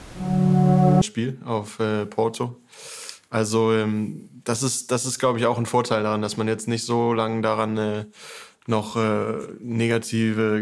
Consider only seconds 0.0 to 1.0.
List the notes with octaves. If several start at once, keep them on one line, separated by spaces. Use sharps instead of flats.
D3 F#3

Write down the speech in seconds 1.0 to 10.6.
Spiel, auf äh, Porto. Also ähm, das ist, das ist, glaube ich, auch ein Vorteil daran, dass man jetzt nicht so lange daran äh, noch äh, negative